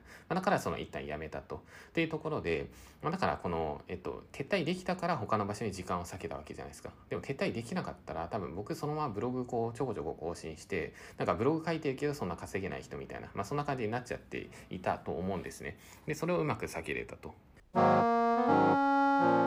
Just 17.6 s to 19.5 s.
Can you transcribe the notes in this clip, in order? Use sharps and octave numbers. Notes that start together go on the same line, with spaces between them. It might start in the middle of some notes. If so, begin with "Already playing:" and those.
G#2 D#3 F#3 A#3
B3
G#2 D#3 F#3 C#4
A#2 F3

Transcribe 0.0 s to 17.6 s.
まあ、だからその一旦やめたと。っていうところで、まあ、だからこの、えっと、撤退できたから他の場所に時間を避けたわけじゃないですか。でも撤退できなかったら多分僕そのままブログこうちょこちょこ更新して、なんかブログ書いてるけどそんな稼げない人みたいな、まあそんな感じになっちゃっていたと思うんですね。で、それをうまく避けれたと。